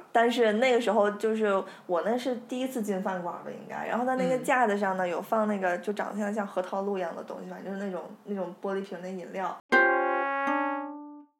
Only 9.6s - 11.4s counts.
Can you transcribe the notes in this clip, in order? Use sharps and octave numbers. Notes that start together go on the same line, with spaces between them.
C#4 F4 G4 C5
D4